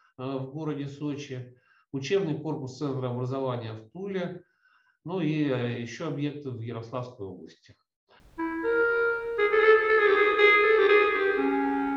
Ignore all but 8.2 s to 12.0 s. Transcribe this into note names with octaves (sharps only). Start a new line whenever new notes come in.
E4
A#4
G#4
A4
G#4
A4
A4
G#4
G4
G#4
G#4
A4
G4
G#4
G4
C#4